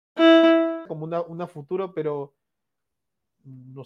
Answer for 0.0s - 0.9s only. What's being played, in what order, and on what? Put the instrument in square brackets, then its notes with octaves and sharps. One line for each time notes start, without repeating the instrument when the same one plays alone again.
[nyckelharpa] E4